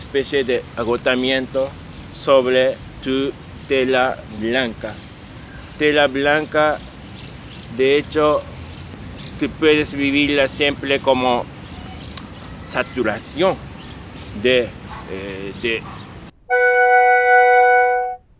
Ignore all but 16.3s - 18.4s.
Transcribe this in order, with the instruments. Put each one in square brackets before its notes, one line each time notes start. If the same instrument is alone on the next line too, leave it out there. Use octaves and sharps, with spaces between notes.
[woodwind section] B4 F#5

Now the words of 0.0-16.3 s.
especie de agotamiento sobre tu tela blanca. Tela blanca, de hecho, tú puedes vivirla siempre como saturación de, eh, de